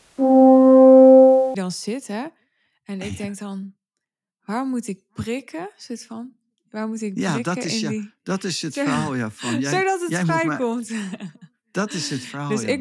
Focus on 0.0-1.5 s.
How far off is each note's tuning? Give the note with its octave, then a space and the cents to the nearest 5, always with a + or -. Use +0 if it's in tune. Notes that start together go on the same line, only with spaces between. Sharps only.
C4 +0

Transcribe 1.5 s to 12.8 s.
dan zit, hè? En ik denk dan, waar moet ik prikken? Zit van, waar moet ik Ja, prikken dat is ja, die... dat is het verhaal ja, van. Jij, zodat het jij vrijkomt. dat is het verhaal. dus ja. ik